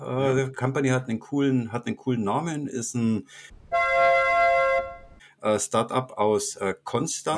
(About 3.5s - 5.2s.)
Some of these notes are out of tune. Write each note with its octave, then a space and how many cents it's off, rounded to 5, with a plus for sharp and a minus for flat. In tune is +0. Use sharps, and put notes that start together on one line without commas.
C5 +40 F5 -35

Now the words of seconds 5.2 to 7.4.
äh, Startup aus äh, Konstanz.